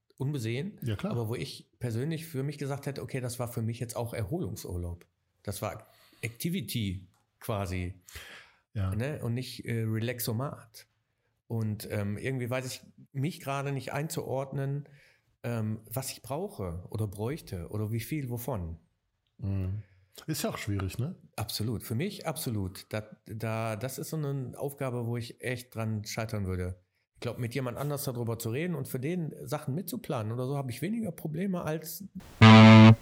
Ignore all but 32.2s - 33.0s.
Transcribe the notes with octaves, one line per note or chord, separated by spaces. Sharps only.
A2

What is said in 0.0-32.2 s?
unbesehen, Ja, klar. aber wo ich persönlich für mich gesagt hätte, okay, das war für mich jetzt auch Erholungsurlaub. Das war Activity quasi Ja. ne? und nicht äh, Relaxomat. Und ähm, irgendwie weiß ich mich gerade nicht einzuordnen, ähm, was ich brauche oder bräuchte oder wie viel wovon. Ist ja auch schwierig, ne? Absolut. Für mich absolut. Da, da, das ist so eine Aufgabe, wo ich echt dran scheitern würde. Ich glaube, mit jemand anders darüber zu reden und für den Sachen mitzuplanen oder so, habe ich weniger Probleme, als